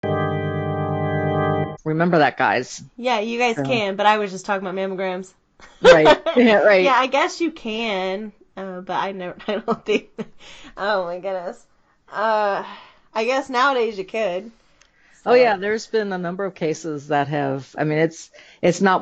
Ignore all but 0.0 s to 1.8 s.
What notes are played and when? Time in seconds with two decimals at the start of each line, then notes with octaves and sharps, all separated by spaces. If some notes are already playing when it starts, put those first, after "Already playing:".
0.03 G2 D3 D#3 G#3 G4